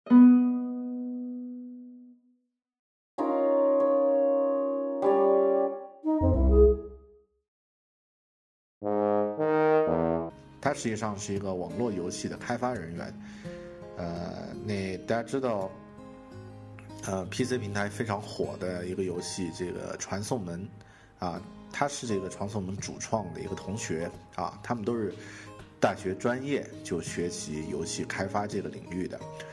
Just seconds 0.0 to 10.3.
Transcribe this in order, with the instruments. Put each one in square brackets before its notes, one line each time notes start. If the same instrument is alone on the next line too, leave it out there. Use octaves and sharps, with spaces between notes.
[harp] B3 D#5
[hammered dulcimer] C#4 D#4 F4 A#4
C#5
G3 C#4 D5
[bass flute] D#4
[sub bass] F2 [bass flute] C4
[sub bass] C2 [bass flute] E4
[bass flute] G#4
[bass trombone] G#2
D#3
E2